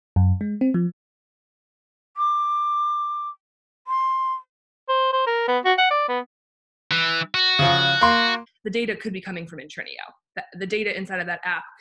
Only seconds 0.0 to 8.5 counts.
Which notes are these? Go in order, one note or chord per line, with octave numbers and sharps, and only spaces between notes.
F#2
G#3
C4
F3
D6
C6
C5
C5
A#4
B3
F#4
F#5
D5
B3
E3
F#4
C#3 F3
A#3 C6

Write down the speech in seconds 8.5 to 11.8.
The data could be coming from Intrinio. The data inside of that app